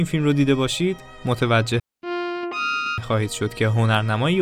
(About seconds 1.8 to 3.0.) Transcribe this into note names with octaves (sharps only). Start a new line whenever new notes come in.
F4
D#6 F6